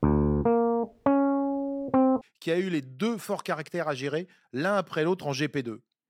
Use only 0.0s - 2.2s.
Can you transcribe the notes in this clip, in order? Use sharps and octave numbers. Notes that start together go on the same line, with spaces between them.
D2
A#3
C#4
C4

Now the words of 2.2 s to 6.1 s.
qui a eu les deux forts caractères à gérer, l'un après l'autre en GP2.